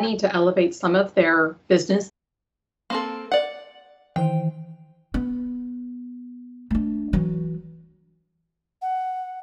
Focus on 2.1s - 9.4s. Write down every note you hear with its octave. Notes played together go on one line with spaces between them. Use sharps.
A#3 C4 A4
D5 F#5
D#3 E3 C5 G5
B3
A3 D4
E3 F#3
F#5